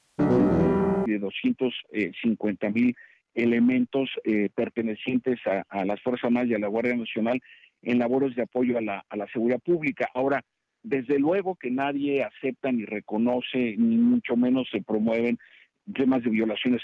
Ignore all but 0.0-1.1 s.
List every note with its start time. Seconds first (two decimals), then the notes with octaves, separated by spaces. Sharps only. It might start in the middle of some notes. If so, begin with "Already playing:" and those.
0.19 B1 D3
0.29 B2
0.38 B1 G2
0.49 E2
0.59 G3
0.80 B1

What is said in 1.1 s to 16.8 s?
de 250 mil elementos pertenecientes a, a, las Fuerzas Armadas y a la Guardia Nacional en labores de apoyo a la, a la seguridad pública. Ahora, desde luego que nadie acepta ni reconoce, ni mucho menos se promueven temas de violaciones